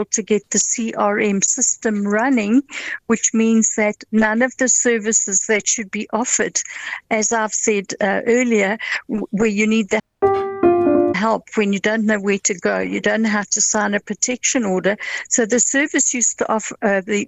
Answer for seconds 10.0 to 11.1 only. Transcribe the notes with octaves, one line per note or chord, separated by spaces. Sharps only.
G4
F4
D4
F4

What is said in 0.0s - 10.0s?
to get the CRM system running which means that none of the services that should be offered as I've said uh, earlier where you need the